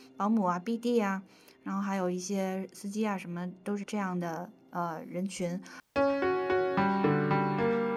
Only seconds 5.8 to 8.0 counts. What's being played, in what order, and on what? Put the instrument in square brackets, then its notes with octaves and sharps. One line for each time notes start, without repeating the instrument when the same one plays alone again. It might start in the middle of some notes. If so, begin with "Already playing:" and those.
[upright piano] C#4
F#4
F#4
G3
D3
G3
A#3